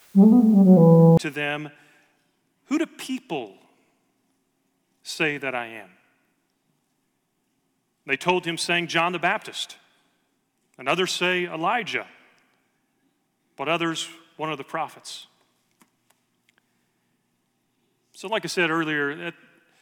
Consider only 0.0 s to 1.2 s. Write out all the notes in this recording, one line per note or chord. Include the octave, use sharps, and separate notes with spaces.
G3
A3
B3
A3
G3
F#3
E3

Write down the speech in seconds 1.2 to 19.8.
to them, Who do people say that I am? They told him, saying, John the Baptist. And others say, Elijah. But others, one of the prophets. So, like I said earlier,